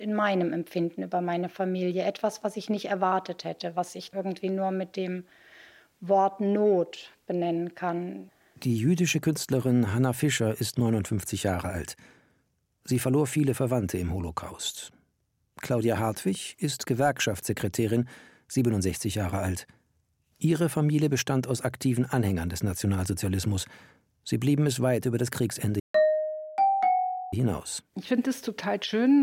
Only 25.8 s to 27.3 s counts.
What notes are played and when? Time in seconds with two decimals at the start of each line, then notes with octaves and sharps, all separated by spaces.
25.94 D#5
26.58 G5
26.83 F#5